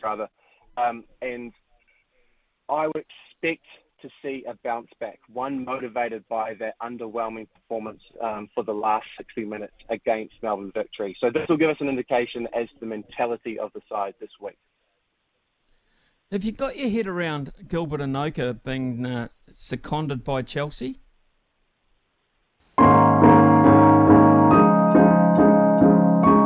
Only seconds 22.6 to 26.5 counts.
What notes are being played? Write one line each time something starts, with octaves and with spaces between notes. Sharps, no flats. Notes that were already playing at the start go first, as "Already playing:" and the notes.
G#2 D#3 A#3 C#4 C6
G#2 D#3 A#3 C#4
G#2 D#3 A#3 C#4
G#2 D#3 A#3 C#4
C#3 F3 G#3 D#4 D#6
C#3 F3 G#3 D#4
C#3 F3 G#3 D#4
C#3 F3 G#3 D#4
C#3 G#3 D#4 C#6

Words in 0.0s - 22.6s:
rather, um, and I would expect to see a bounce back. One motivated by that underwhelming performance um, for the last 60 minutes against Melbourne Victory. So this will give us an indication as to the mentality of the side this week. Have you got your head around Gilbert Enoka being uh, seconded by Chelsea?